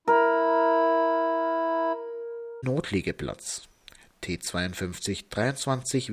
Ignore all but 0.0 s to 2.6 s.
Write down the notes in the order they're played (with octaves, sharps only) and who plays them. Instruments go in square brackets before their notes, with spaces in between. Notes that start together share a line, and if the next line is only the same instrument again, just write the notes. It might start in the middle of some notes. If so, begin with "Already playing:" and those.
[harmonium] E4 [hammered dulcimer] A#4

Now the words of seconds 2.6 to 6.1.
Notliegeplatz. T52 23